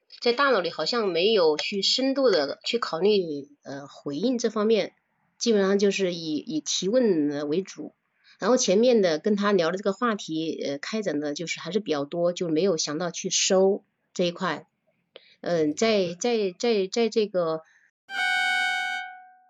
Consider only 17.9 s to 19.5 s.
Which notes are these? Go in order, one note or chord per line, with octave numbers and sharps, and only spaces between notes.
F#5 G5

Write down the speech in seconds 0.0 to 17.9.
在大脑里好像没有去深度的去考虑呃回应这方面，基本上就是以以提问为主，然后前面的跟他聊的这个话题呃开展的就是还是比较多，就没有想到去收这一块，嗯，在在在在这个